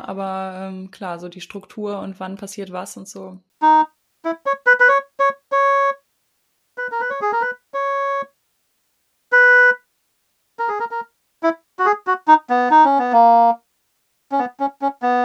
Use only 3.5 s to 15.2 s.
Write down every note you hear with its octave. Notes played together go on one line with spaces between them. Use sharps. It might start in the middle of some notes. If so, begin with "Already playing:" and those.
D#4
E4
C#5
B4
B4
C#5
C#5
C#5
B4
A#4
B4
C#5
G#4
A#4
B4
C#5
B4
A#4
G#4
A#4
A#4
E4
F#4
G#4
F#4
D#4
B3
D#4
C#4
B3
A#3
C#4
B3
C#4
C#4
B3